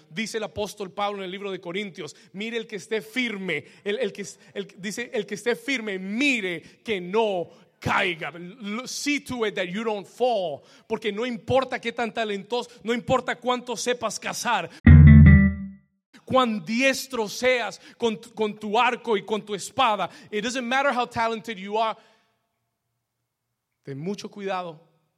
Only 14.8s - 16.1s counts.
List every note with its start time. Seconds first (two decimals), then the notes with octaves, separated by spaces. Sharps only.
14.87 E2 D3 A#3
15.07 A3
15.26 G3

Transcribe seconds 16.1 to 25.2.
cuán diestro seas con, con tu arco y con tu espada. It doesn't matter how talented you are. Ten mucho cuidado